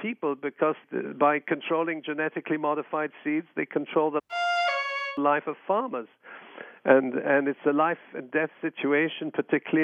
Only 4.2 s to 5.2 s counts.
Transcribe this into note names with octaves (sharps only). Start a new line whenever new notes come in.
F5
C#5